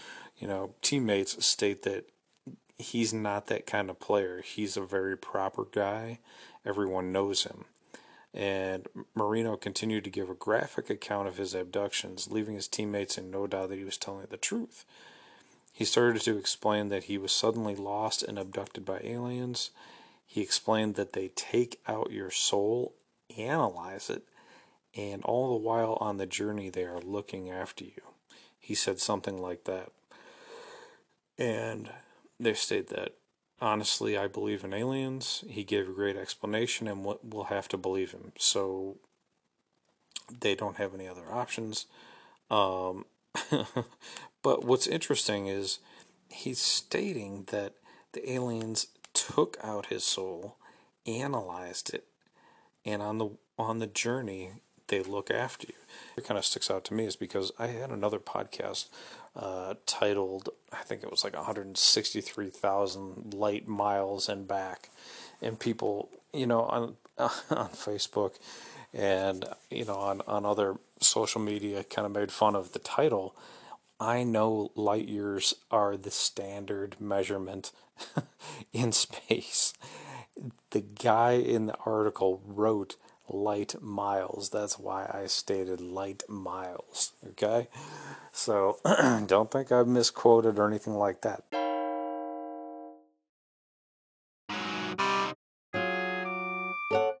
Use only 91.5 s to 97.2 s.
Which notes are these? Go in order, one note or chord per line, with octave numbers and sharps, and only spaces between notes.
D#4 A#4 C#5 F5 G5 B5
G#2 F#3
C3 G3 D#4
F#3 F4 G#4
D6
A4 C#5 F#5